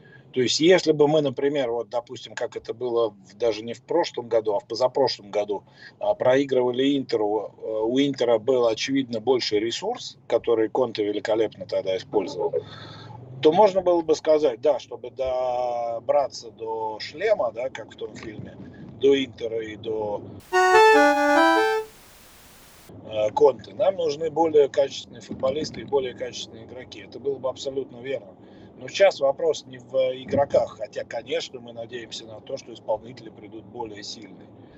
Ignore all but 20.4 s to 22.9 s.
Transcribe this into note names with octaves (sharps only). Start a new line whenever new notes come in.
F#4 A#5
A4 A5
D4 G#5
D4
G#5
E4 G5
A4